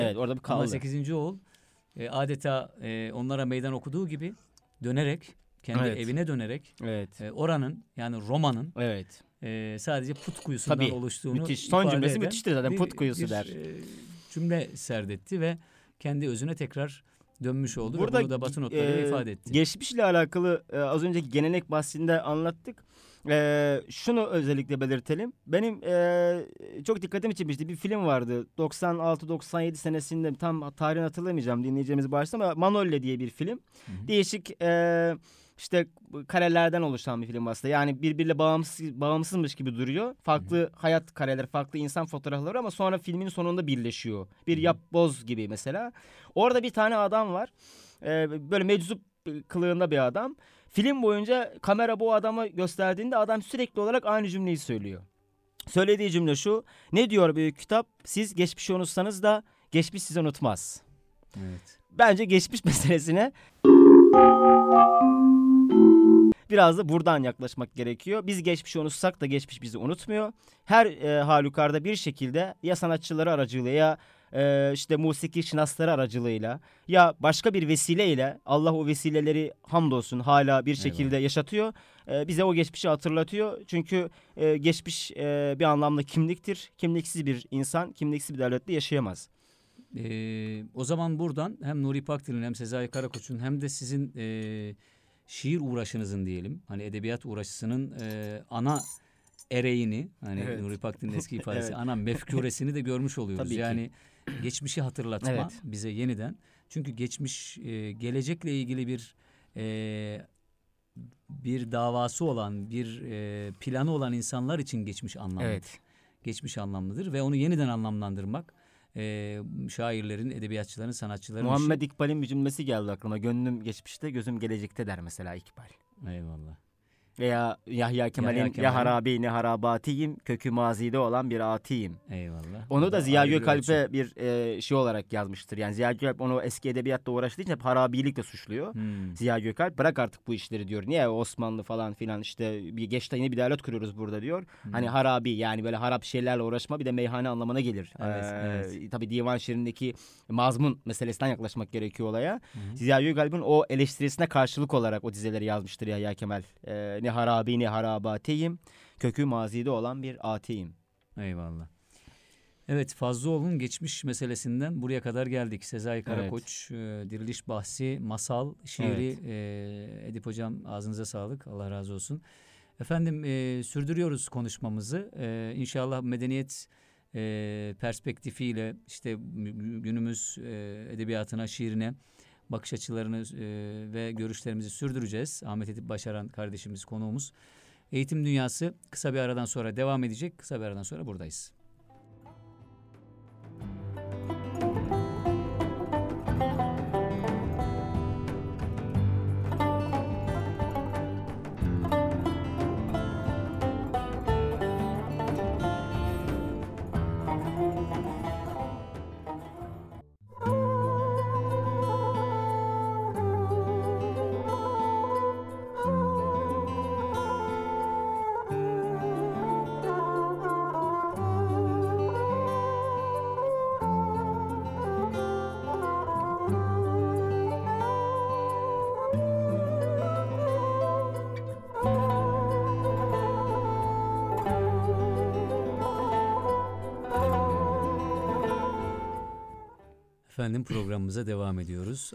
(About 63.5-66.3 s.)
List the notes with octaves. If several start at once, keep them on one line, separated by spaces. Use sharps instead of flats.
C#4 D4 F4 G4 G#4
A#3 F#4 C5 G5 G#5 D#6
F5 D6
C4
A3 E4 F#4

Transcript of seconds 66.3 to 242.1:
biraz da buradan yaklaşmak gerekiyor. Biz geçmişi unutsak da geçmiş bizi unutmuyor. Her e, halükarda bir şekilde ya sanatçıları aracılığıyla ya e, işte musiki şinasları aracılığıyla ya başka bir vesileyle Allah o vesileleri hamdolsun hala bir şekilde yaşatıyor. E, bize o geçmişi hatırlatıyor. Çünkü e, geçmiş e, bir anlamda kimliktir. Kimliksiz bir insan kimliksiz bir devlette yaşayamaz. Ee, o zaman buradan hem Nuri Pakdil'in hem Sezai Karakoç'un hem de sizin e, şiir uğraşınızın diyelim hani edebiyat uğraşısının e, ana ereğini hani Evet. Nuri Pakdil'in eski ifadesi Evet. ana mefkuresini de görmüş oluyoruz. Tabii ki. yani geçmişi hatırlatma Evet. bize yeniden. Çünkü geçmiş e, gelecekle ilgili bir e, bir davası olan bir e, planı olan insanlar için geçmiş anlamlı Evet. geçmiş anlamlıdır ve onu yeniden anlamlandırmak e, şairlerin, edebiyatçıların, sanatçıların Muhammed İkbal'in bir cümlesi geldi aklıma. Gönlüm geçmişte, gözüm gelecekte der mesela İkbal. Eyvallah. Veya Yahya Kemal'in Yahya ya Kemal'in- harabi ne harabatiyim, kökü mazide olan bir atiyim. Eyvallah. Onu da Ziya Gökalp'e ölçü. bir e, şey olarak yazmıştır. Yani Ziya Gökalp onu eski edebiyatla uğraştığı için hep harabilikle suçluyor. Hmm. Ziya Gökalp bırak artık bu işleri diyor. Niye Osmanlı falan filan işte bir geç yeni bir devlet kuruyoruz burada diyor. Hani harabi yani böyle harap şeylerle uğraşma bir de meyhane anlamına gelir. Evet, Ee, evet. Tabii divan şiirindeki mazmun meselesinden yaklaşmak gerekiyor olaya. Ziya Gökalp'in o eleştirisine karşılık olarak o dizeleri yazmıştır Yahya Kemal. Ee, ne harabi ne harabatiyim. Kökü mazide olan bir atiyim. Eyvallah. Evet Fazlıoğlu'nun geçmiş meselesinden buraya kadar geldik. Sezai Karakoç, e, diriliş bahsi, masal, şiiri. e, Edip Hocam ağzınıza sağlık. Allah razı olsun. Efendim e, sürdürüyoruz konuşmamızı. E, inşallah medeniyet e, perspektifiyle işte mü- günümüz e, edebiyatına, şiirine bakış açılarını e, ve görüşlerimizi sürdüreceğiz. Ahmet Edip Başaran kardeşimiz, konuğumuz. Eğitim Dünyası kısa bir aradan sonra devam edecek. Kısa bir aradan sonra buradayız. Efendim programımıza devam ediyoruz.